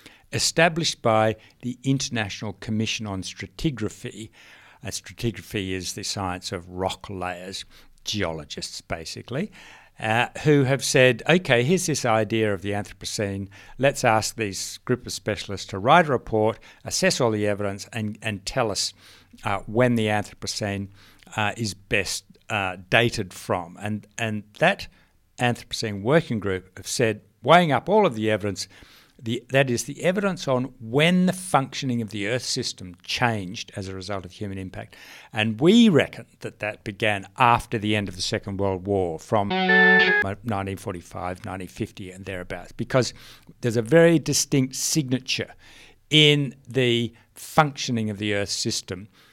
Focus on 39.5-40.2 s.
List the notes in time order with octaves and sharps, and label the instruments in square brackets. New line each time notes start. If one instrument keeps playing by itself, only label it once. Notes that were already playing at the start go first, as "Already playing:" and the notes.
Already playing: [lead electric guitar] F#3
[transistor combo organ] A4
[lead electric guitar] F#3
[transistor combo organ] G#4